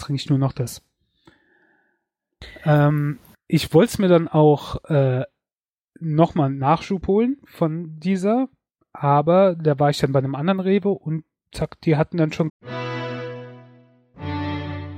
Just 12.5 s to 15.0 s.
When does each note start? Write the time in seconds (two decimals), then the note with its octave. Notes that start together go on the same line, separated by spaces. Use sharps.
12.65 B2 B3 E4
14.17 F#2 D3 F#3 D4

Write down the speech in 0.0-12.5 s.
trinke ich nur noch das. Ähm, ich wollte es mir dann auch äh, nochmal einen Nachschub holen von dieser, aber da war ich dann bei einem anderen Rewe und zack, die hatten dann schon